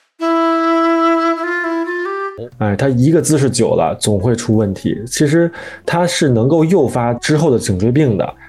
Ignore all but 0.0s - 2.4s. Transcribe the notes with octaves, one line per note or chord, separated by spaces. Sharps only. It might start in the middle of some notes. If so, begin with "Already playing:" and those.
E4
E4
F4
E4
F4
G4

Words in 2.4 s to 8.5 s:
哎，他一个姿势久了总会出问题。其实它是能够诱发之后的颈椎病的。